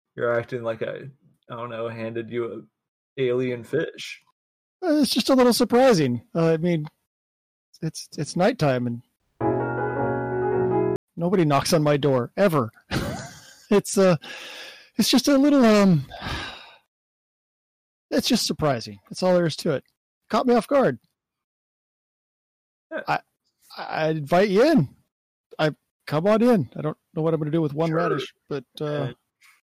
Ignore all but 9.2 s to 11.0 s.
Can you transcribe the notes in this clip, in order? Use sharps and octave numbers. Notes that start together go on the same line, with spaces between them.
B2 A#3 C#4 E4 G#4
F#4 A#4
G#4 B4
G#4
B2 A#3 C#4 F#4 A#4
F#4
G#4
B2 F#3 A#3 F#4 A#4
E4 G#4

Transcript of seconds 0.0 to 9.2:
you're acting like I, I don't know, handed you a alien fish. Uh, it's just a little surprising. Uh, I mean, it's it's nighttime and